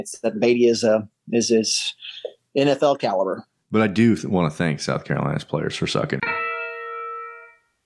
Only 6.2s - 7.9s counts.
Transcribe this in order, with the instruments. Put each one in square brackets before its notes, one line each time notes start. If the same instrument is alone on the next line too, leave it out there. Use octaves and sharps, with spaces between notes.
[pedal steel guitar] A#4 E5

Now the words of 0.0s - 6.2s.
It's that Badie is uh, is is NFL caliber. But I do want to thank South Carolina's players for sucking.